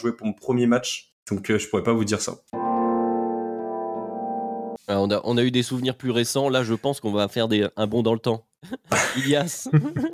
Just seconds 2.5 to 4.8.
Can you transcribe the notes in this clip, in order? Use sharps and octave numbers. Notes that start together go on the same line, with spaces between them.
A#2 G3 C4 A4 C5
G4 A#4
F4 A4
E4 G4
A2 G3 A#3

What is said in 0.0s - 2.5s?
jouer pour mon premier match. Donc, euh, je pourrais pas vous dire ça.